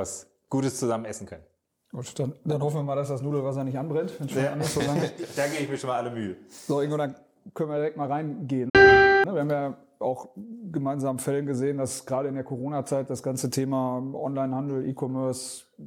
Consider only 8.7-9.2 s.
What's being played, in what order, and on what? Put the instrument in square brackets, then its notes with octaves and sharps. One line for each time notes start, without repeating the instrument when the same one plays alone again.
[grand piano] G4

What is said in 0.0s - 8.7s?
was Gutes zusammen essen können. Gut, dann, dann hoffen wir mal, dass das Nudelwasser nicht anbrennt. Ja. so da gebe ich mir schon mal alle Mühe. So, Ingo, dann können wir direkt mal reingehen.